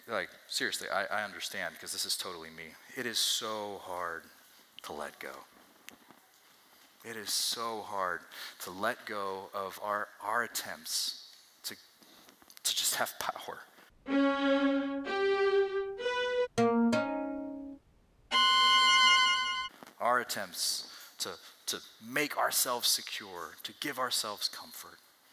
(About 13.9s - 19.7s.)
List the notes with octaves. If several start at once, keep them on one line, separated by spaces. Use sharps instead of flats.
C#4
G4
B4
A#3
C#4 D#4
C6 F#6